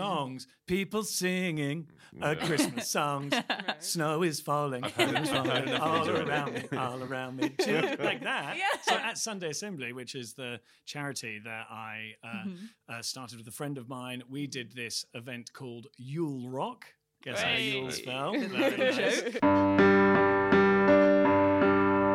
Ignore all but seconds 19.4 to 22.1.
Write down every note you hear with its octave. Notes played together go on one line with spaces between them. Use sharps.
G2
G3
G3
G3
D4
G2
G3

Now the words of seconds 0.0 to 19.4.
songs, people singing uh, Christmas songs. Snow is falling, falling all around me, all around me, too, like that. Yeah. So at Sunday Assembly, which is the charity that I uh, Mm-hmm. uh, started with a friend of mine, we did this event called Yule Rock. Guess Hey. how Yule spell? Very nice.